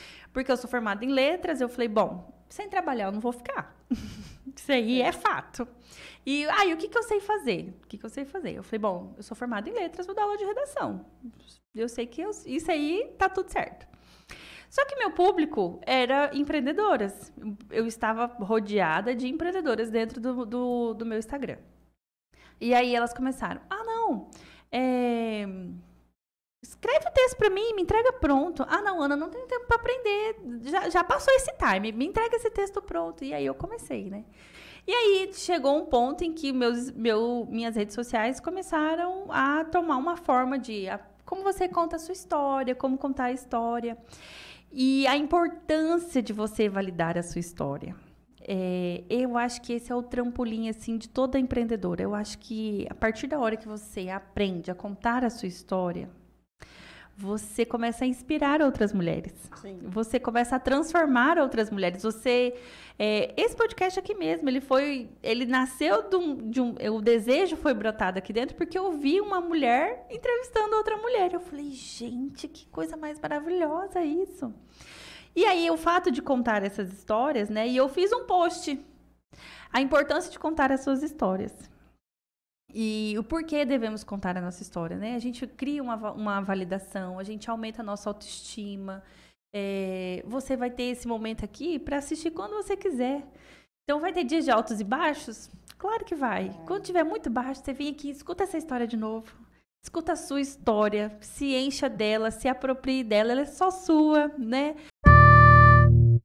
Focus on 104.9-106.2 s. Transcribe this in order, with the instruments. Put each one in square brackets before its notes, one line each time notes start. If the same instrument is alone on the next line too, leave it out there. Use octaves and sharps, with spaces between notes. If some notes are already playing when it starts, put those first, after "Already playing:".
[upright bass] D#2 [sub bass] A#2 [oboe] D5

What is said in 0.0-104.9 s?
porque eu sou formada em letras. Eu falei, bom, sem trabalhar eu não vou ficar. Isso aí é fato. E aí, o que, que eu sei fazer? O que, que eu sei fazer? Eu falei, bom, eu sou formada em letras, vou dar aula de redação. Eu sei que eu- isso aí tá tudo certo. Só que meu público era empreendedoras. Eu estava rodeada de empreendedoras dentro do, do, do meu Instagram. E aí elas começaram: ah, não, é, escreve o texto para mim, me entrega pronto. Ah, não, Ana, não tenho tempo para aprender. Já, já passou esse time, me entrega esse texto pronto. E aí eu comecei, né? E aí chegou um ponto em que meus, meu, minhas redes sociais começaram a tomar uma forma de a- como você conta a sua história, como contar a história. E a importância de você validar a sua história. É, eu acho que esse é o trampolim assim de toda empreendedora. Eu acho que a partir da hora que você aprende a contar a sua história, você começa a inspirar outras mulheres. Sim. Você começa a transformar outras mulheres. Você, é, esse podcast aqui mesmo, ele foi, ele nasceu de um, de um- o desejo foi brotado aqui dentro porque eu vi uma mulher entrevistando outra mulher. Eu falei, gente, que coisa mais maravilhosa isso. E aí o fato de contar essas histórias, né? E eu fiz um post, a importância de contar as suas histórias. E o porquê devemos contar a nossa história, né? A gente cria uma, uma validação, a gente aumenta a nossa autoestima. É, você vai ter esse momento aqui para assistir quando você quiser. Então, vai ter dias de altos e baixos? Claro que vai. Quando tiver muito baixo, você vem aqui, escuta essa história de novo. Escuta a sua história, se encha dela, se aproprie dela, ela é só sua, né?